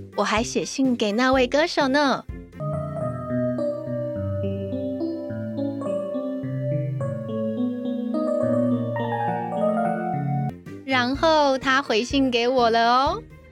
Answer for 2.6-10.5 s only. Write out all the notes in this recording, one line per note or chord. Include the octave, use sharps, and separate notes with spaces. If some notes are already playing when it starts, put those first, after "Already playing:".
Already playing: D3 G#3 D#5
F2 E5
E5
B2 D#5
B2
D#4 D5
B2
G2
G3
C4
E4
A2
C#4
C#5
G3 D5
C4
C3
D#3
A2 C#5
A3
B3
B3
D#4 D#5
D5
A#2 C#5
D5
A#3
A#5
A#3 A5
G#5
G5
F3 F#5
D5
A3 D#5
E5
F5
F3 F#5
C#3